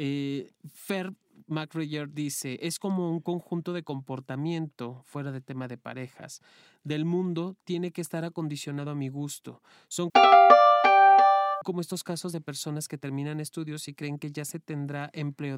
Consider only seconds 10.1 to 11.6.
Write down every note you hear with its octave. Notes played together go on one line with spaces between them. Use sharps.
G4 F5
E5
F5
D5
G4 G5
D5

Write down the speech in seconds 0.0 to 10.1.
Eh, Fer McRayer dice, es como un conjunto de comportamiento, fuera de tema de parejas, del mundo, tiene que estar acondicionado a mi gusto. Son